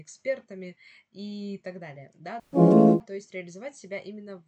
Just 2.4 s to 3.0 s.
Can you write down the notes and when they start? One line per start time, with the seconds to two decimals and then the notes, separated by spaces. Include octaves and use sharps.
2.54 E3 F3 G#3 C#4 F4
2.72 A3